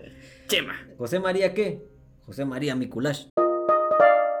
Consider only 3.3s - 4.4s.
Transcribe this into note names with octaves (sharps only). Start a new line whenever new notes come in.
F4 A#4 D#5
D#5
D#5
D5 F5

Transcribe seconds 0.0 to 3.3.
Chema. ¿José María qué? José María Mikulash.